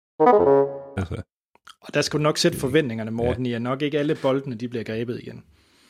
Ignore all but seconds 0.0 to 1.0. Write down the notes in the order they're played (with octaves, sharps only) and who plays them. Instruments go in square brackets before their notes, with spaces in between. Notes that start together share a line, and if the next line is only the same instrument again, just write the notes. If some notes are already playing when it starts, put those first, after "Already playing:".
[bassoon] D#3
B3
G#3
F2
C#3